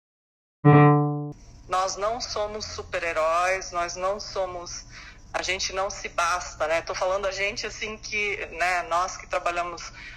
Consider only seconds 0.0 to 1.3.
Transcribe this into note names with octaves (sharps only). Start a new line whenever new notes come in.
D3